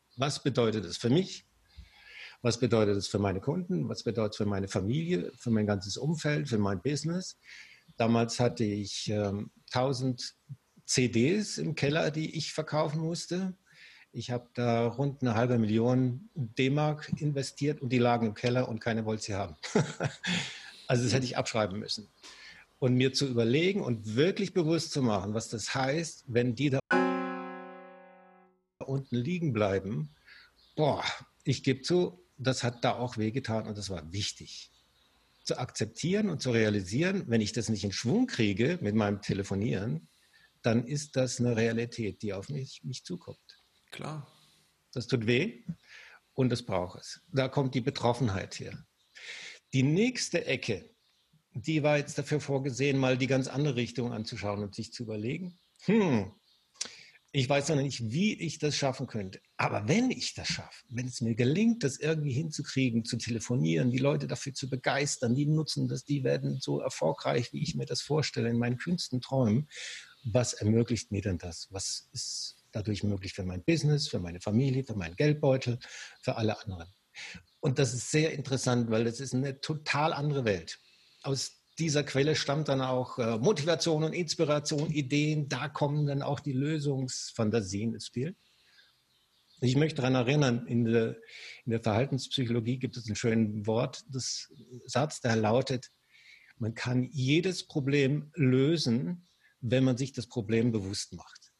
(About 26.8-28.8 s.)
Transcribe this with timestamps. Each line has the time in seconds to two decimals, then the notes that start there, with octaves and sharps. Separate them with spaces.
26.91 F#3 C4 G#5 F#6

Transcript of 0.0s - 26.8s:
Was bedeutet das für mich? Was bedeutet das für meine Kunden? Was bedeutet es für meine Familie, für mein ganzes Umfeld, für mein Business? Damals hatte ich ähm, 1000 CDs im Keller, die ich verkaufen musste. Ich habe da rund eine halbe Million D-Mark investiert und die lagen im Keller und keiner wollte sie haben. also das hätte ich abschreiben müssen. Und mir zu überlegen und wirklich bewusst zu machen, was das heißt, wenn die da